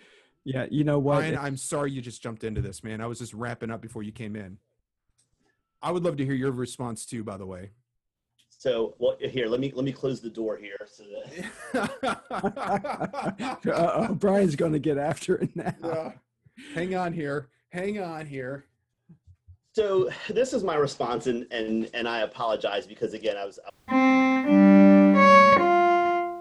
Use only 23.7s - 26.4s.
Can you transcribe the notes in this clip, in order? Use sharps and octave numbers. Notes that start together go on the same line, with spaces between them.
C4
G3 D4
C#5
F4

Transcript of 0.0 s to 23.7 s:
Yeah, you know what? Ryan, I'm sorry you just jumped into this, man. I was just wrapping up before you came in. I would love to hear your response too, by the way. So, well, here, let me let me close the door here. So that uh, Brian's going to get after it now. Yeah. Hang on here. Hang on here. So this is my response, and and and I apologize because again, I was I